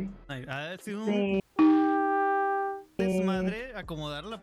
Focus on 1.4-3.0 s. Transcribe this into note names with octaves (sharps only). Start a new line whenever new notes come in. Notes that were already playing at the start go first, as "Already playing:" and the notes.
D#4 G4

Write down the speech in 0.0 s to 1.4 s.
Ay, Ha sido un Sí.